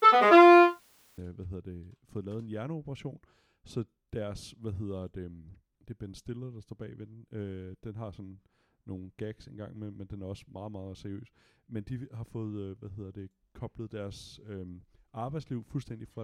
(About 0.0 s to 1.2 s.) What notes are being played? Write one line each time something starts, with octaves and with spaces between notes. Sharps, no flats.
A4
B3
G#3
F4